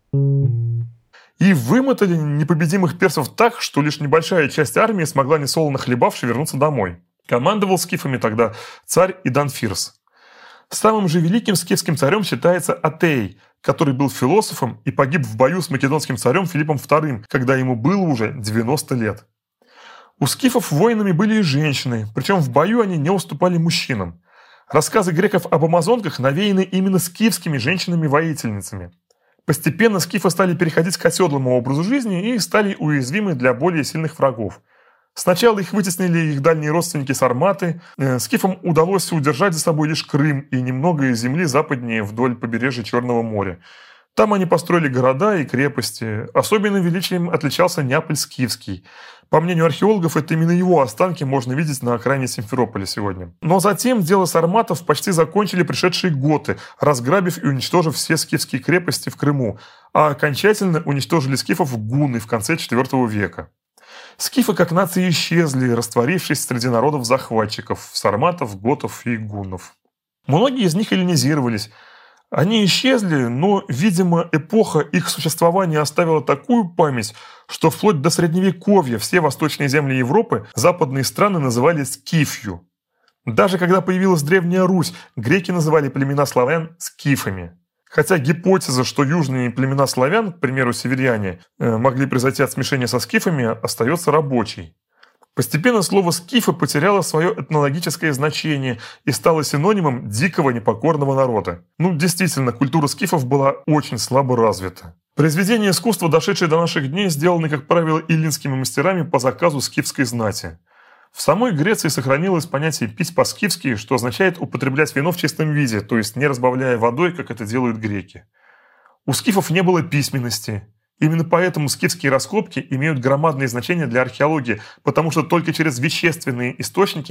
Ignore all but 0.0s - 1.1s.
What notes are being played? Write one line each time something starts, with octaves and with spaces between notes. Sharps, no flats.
C#3
A#2